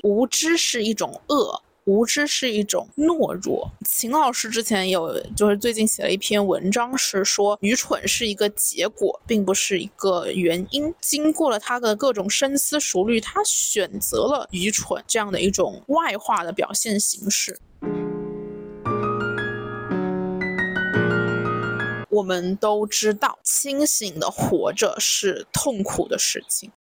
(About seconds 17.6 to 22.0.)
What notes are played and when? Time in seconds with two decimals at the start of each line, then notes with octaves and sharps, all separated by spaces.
17.82 D3 F3 G#3
18.85 A#2 G#3 D6
19.03 D#6
19.20 F6
19.38 G#6
19.89 D3 F#3
20.41 B6
20.58 A#6
20.76 F#6
20.93 A#2 F3 G#3 F#6
21.10 F6
21.28 F6
21.45 D#6
21.63 F6
21.80 G#6